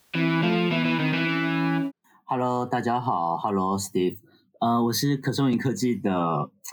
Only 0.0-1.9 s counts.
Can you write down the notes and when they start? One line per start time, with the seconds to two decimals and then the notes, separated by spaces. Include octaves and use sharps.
0.15 E3 C4
0.43 F3 A3
0.71 E3 B3
0.85 E3
0.99 D#3 C4
1.13 E3
1.27 C#4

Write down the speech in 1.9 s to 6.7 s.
Hello，大家好，Hello Steve，呃，我是可颂云科技的